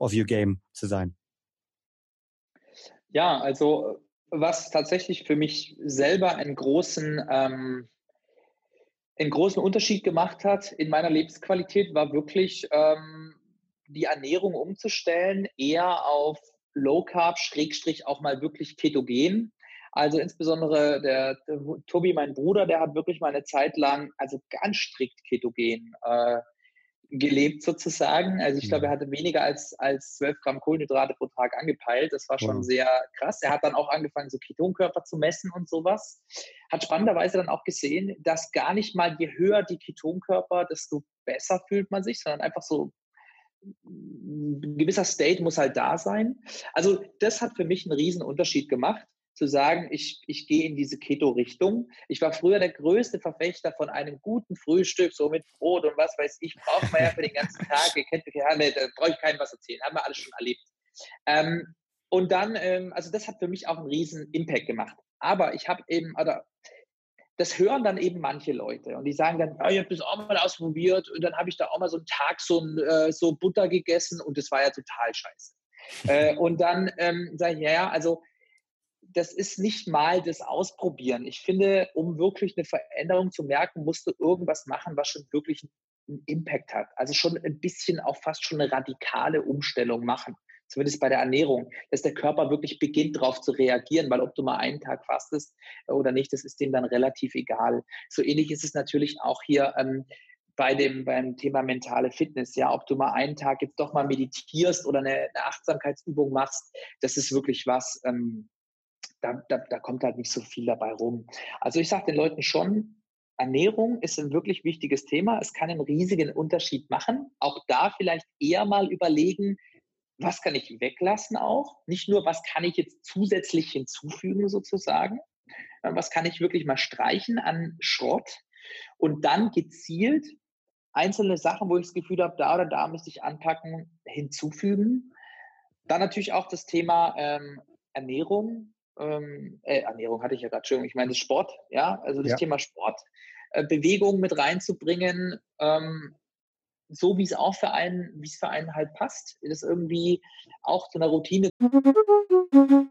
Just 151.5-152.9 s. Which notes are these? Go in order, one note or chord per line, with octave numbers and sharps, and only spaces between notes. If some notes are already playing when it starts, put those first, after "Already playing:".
B3
C#4
C#4
A4
G#4
F#4
C#4
C#4